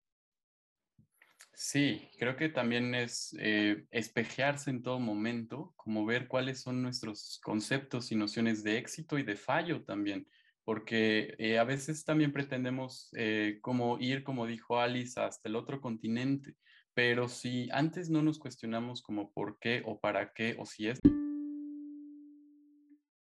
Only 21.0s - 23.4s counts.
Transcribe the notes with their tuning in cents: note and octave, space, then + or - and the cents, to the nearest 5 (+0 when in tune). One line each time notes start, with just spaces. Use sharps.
D4 -5